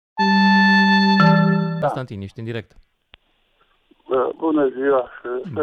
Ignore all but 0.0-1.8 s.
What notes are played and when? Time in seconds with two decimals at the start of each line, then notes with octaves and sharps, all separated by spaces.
0.20 G3 A5
1.20 E3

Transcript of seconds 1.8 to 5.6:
Constantin, ești în direct. Bă, Bună ziua și să